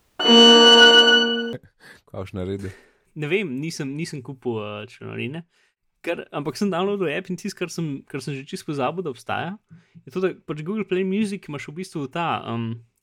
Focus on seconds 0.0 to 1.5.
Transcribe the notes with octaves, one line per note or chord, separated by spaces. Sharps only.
A#3 F#6